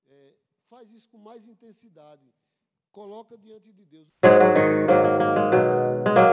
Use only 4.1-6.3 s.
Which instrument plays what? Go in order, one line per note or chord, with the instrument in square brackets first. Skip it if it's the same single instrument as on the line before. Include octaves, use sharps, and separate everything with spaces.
[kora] G#2 F#3 G#3 G#4
F#3 F#4
D#3 D#4
G#2 F#3 A#3
A#3
A#3
G#3
B2 F#3
G#3
F#3 A#3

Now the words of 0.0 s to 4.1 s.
faz isso com mais intensidade. Coloca diante de Deus.